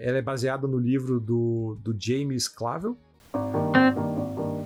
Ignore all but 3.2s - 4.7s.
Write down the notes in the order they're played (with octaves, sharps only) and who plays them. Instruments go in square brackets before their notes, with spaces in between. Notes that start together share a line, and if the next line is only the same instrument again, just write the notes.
[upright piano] G#1
G2 D#3 A#3
[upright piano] G#1 [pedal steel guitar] C4
[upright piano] G2 D#3 A#3
G#1
G2 D#3 A#3